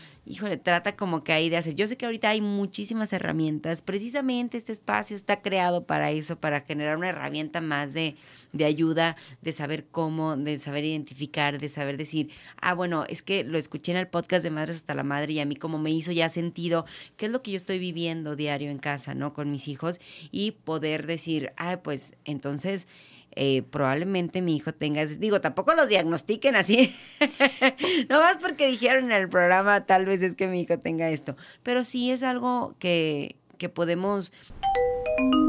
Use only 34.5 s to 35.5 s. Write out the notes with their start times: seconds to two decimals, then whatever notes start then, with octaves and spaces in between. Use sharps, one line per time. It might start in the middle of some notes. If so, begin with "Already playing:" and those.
34.63 G5
34.75 B4
35.06 D#5
35.18 C4
35.33 D#4